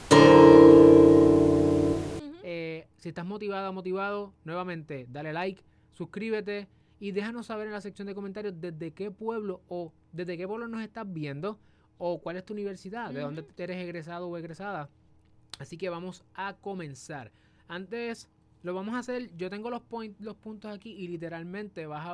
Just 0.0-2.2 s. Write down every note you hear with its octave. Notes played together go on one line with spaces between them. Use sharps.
F#2 D3 E3 A#4 C5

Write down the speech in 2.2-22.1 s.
Eh, si estás motivada, motivado, nuevamente, dale like, suscríbete y déjanos saber en la sección de comentarios desde qué pueblo o desde qué pueblo nos estás viendo o cuál es tu universidad, de dónde eres egresado o egresada. Así que vamos a comenzar. Antes lo vamos a hacer, yo tengo los, point- los puntos aquí y literalmente vas a